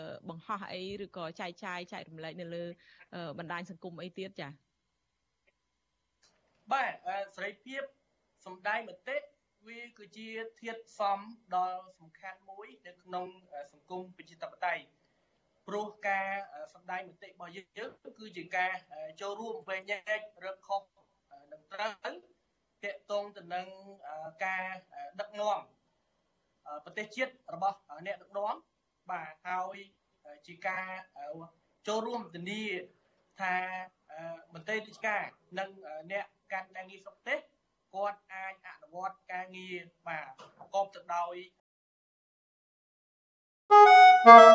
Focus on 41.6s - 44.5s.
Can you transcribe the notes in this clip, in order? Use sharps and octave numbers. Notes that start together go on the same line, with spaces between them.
G#4
F#5
A#3
E5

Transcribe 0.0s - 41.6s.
បង្ហោះអីឬក៏ចែកចាយចែករំលែកនៅលើបណ្ដាញសង្គមអីទៀតចា៎បាទសេរីភាពសំដែងមតិវាគឺជាធាតុផ្សំដ៏សំខាន់មួយនៅក្នុងសង្គមប្រជាធិបតេយ្យព្រោះការសម្ដែងមតិរបស់យើងគឺជាការចូលរួមវែងញែករកខុសនឹងត្រូវតកតងទៅនឹងការដឹកនាំប្រទេសជាតិរបស់អ្នកដឹកនាំបាទហើយជាការចូលរួមធានាថាមន្ត្រីរាជការនិងអ្នកកាន់ការងារស្រុកទេសគាត់អាចអនុវត្តការងារបាទប្រកបទៅដោយ